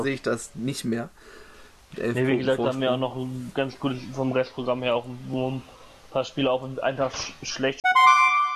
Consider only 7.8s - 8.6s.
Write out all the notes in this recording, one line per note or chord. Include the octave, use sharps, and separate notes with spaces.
F#5
C6
D6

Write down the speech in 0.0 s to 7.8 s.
sehe ich das nicht mehr. Nee, wie gesagt, da haben wir auch Vorsprung. noch ein ganz gutes vom Restprogramm her auch wo ein paar Spiele auch Eintracht sch schlecht